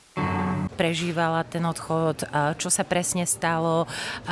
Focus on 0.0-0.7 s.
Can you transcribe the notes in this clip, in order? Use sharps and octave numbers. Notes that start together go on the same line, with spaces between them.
F#2 D3 F#3